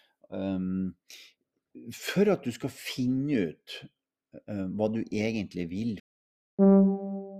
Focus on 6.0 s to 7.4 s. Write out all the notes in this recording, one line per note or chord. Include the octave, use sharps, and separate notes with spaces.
G3